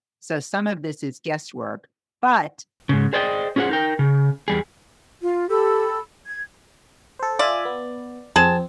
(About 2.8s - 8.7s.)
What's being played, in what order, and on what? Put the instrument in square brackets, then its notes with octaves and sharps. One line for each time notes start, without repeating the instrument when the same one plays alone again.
[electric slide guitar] G#2 C#3
G#4 C5 D5 D#5 G5
C#4 F4 G#4 C5 F#5
D#4 A#4 G5
C#3
E2 G3 G#4
[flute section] F4
G4 A4 B5 E6
G#6
[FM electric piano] A4 C5
[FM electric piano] F4 E5 G#5 [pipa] D5
[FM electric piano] B3
[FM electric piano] F2 C4 [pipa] G#4 A5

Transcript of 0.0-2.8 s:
So some of this is guesswork, but